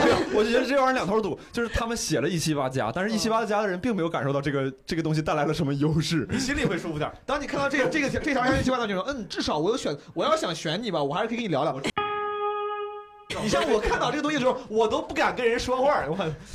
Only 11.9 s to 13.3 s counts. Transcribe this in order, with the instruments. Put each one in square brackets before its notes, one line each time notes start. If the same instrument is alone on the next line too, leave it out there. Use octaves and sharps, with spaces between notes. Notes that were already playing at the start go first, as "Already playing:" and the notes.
[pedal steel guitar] G#4